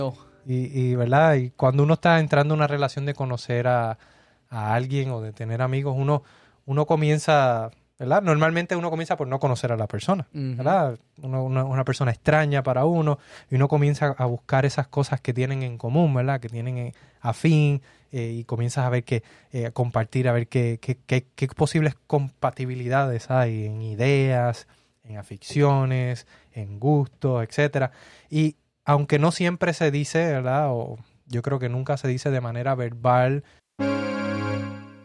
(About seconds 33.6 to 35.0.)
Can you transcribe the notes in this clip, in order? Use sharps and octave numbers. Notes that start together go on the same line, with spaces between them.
G#2 C#4 C5 C#5 F6 D7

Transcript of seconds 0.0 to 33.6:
no? Y, ¿verdad? Y cuando uno está entrando en una relación de conocer a, alguien o de tener amigos, uno, uno comienza, ¿verdad? Normalmente uno comienza por no conocer a la persona, ¿verdad? una, persona extraña para uno y uno comienza a buscar esas cosas que tienen en común, ¿verdad? Que tienen eh, afín eh, y comienzas a ver que, eh, compartir, a ver qué, qué, qué, posibles compatibilidades hay en ideas, en aficiones, en gustos, etcétera. Y aunque no siempre se dice, ¿verdad? O yo creo que nunca se dice de manera verbal,